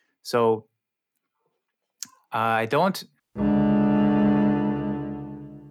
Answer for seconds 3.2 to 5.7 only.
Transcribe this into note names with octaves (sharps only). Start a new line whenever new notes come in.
C#2 D3